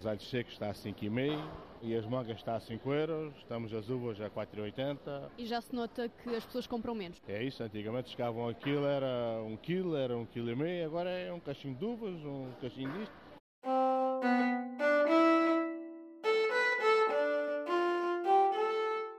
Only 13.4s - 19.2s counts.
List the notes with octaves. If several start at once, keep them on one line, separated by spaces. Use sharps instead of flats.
C4
B3
D4
E4
A4
B4
A4
D4
F4
G4
A4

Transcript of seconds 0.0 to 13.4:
Os alhos secos está a 5,5 e as mangas está a 5 euros, estamos as uvas a 4,80. E já se nota que as pessoas compram menos? É isso, antigamente chegavam aquilo, era um quilo, era um quilo e meio, agora é um cachinho de uvas, um cachinho disto